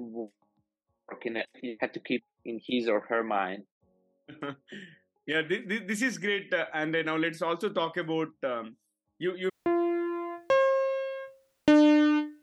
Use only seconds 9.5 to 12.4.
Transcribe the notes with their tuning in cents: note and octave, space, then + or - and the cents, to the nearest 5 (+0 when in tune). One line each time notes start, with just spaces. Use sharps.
F4 -30
C5 +40
D4 +35